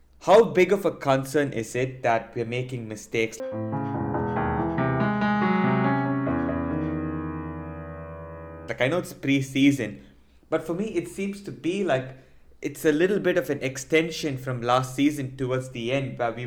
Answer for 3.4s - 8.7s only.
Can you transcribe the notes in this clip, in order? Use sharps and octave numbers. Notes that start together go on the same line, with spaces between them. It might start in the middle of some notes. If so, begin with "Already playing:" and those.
Already playing: C4
A2
C#3
E1
E1
D#2
E3
C3
G#3
G#3
F#3
C3
C#4
C#4
E2
E2
D#3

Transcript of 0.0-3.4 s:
How big of a concern is it that we're making mistakes?